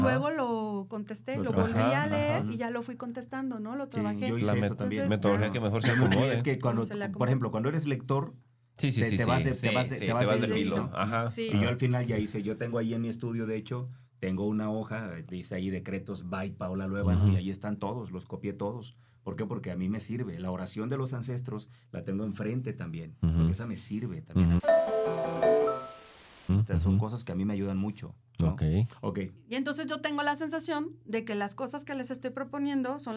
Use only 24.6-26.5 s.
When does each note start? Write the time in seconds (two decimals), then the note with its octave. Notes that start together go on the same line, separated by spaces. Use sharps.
24.63 D4
24.68 C4 E4 E5
24.87 A3 C4
24.93 E5
25.05 C3 E3
25.18 E5
25.24 C3 E3
25.35 C3
25.42 B2 D3 E5
25.61 C3
25.67 E6